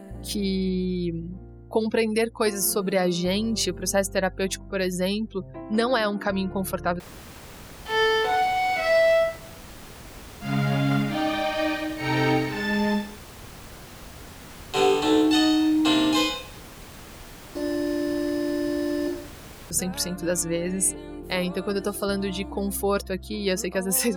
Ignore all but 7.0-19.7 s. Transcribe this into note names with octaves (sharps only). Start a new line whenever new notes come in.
A4
F#5
E5
C#3 G#3 F5
D#4 D5 D#5 G5
C3 D#4 A4 G5 A#5 C#7
G#3 A5 A6
D3 G3 B3 G4
D2 A3 D#4
D#5 F#5 A5
C3 A#3 D4
B4 C5 G#5
D4 F4 D5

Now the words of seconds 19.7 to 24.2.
100% das vezes. É, então, quando eu tô falando de conforto aqui, eu sei que às vezes vocês